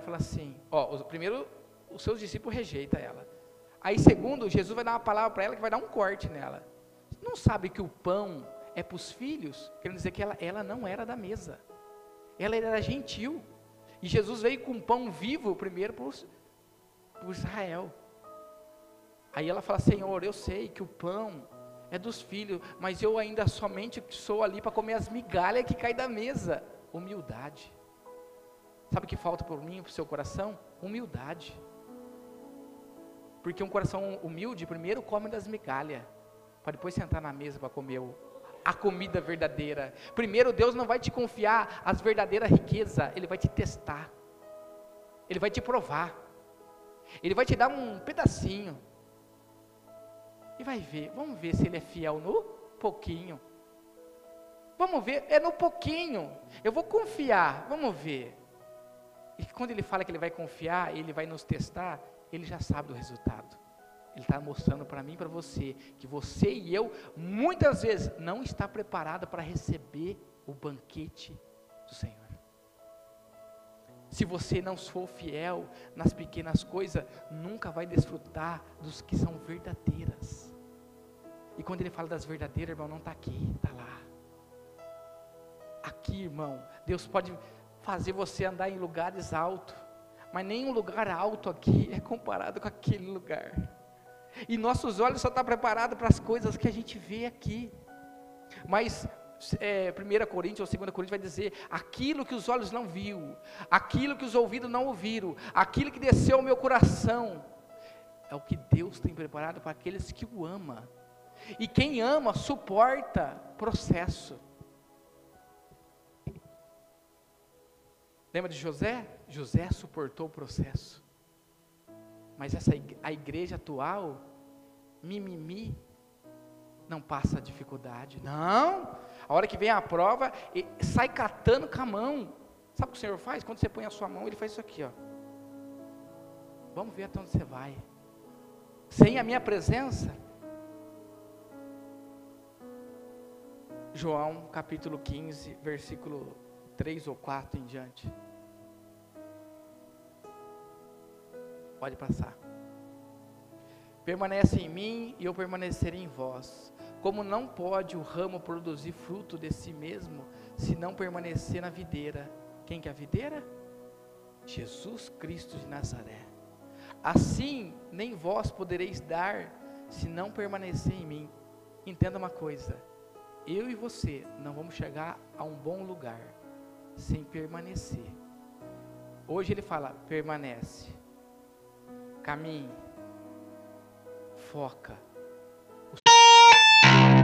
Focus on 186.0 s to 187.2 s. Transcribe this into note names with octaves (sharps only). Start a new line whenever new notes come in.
A#4
A5
C2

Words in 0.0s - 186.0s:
fala assim: Ó, primeiro, os seus discípulos rejeitam ela. Aí, segundo, Jesus vai dar uma palavra para ela que vai dar um corte nela. Não sabe que o pão é para os filhos? Querendo dizer que ela, ela não era da mesa. Ela era gentil. E Jesus veio com pão vivo primeiro para Israel. Aí ela fala: Senhor, eu sei que o pão é dos filhos, mas eu ainda somente sou ali para comer as migalhas que caem da mesa. Humildade. Sabe o que falta por mim, para o seu coração? Humildade. Porque um coração humilde, primeiro come das migalhas, para depois sentar na mesa para comer o, a comida verdadeira. Primeiro, Deus não vai te confiar as verdadeiras riquezas, Ele vai te testar, Ele vai te provar, Ele vai te dar um pedacinho, e vai ver, vamos ver se Ele é fiel no pouquinho. Vamos ver, é no pouquinho, eu vou confiar, vamos ver. E quando Ele fala que Ele vai confiar, Ele vai nos testar, Ele já sabe do resultado. Ele está mostrando para mim e para você que você e eu, muitas vezes, não está preparado para receber o banquete do Senhor. Se você não for fiel nas pequenas coisas, nunca vai desfrutar dos que são verdadeiras. E quando ele fala das verdadeiras, irmão, não está aqui, está lá. Aqui, irmão, Deus pode fazer você andar em lugares altos, mas nenhum lugar alto aqui é comparado com aquele lugar. E nossos olhos só estão tá preparados para as coisas que a gente vê aqui. Mas é, 1 Coríntios ou 2 Coríntios vai dizer: aquilo que os olhos não viu, aquilo que os ouvidos não ouviram, aquilo que desceu ao meu coração, é o que Deus tem preparado para aqueles que o amam. E quem ama suporta processo. Lembra de José? José suportou o processo. Mas essa a igreja atual, mimimi, não passa dificuldade. Não. A hora que vem a prova, sai catando com a mão. Sabe o que o Senhor faz? Quando você põe a sua mão, ele faz isso aqui, ó. Vamos ver até onde você vai. Sem a minha presença. João capítulo 15, versículo 3 ou 4 em diante. Pode passar. Permanece em mim e eu permanecerei em vós. Como não pode o ramo produzir fruto de si mesmo, se não permanecer na videira. Quem que é a videira? Jesus Cristo de Nazaré. Assim, nem vós podereis dar, se não permanecer em mim. Entenda uma coisa: eu e você não vamos chegar a um bom lugar sem permanecer. Hoje ele fala: permanece caminhe, foca os